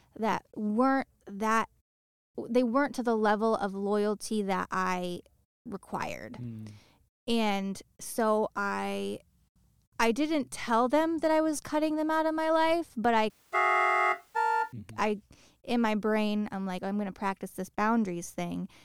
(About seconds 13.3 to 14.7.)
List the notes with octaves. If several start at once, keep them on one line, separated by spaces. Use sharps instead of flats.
F#4 G#4 E5 F5
A#4 A5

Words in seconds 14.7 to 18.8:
Mhm. I in my brain I'm like I'm going to practice this boundaries thing